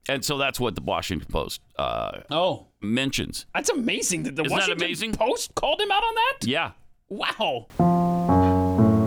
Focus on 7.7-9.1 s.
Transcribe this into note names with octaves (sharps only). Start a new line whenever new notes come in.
F3
F#2
A2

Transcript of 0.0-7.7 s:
And so that's what the Washington Post uh, oh mentions. That's amazing that the Isn't that Washington amazing? Post called him out on that. Yeah. Wow.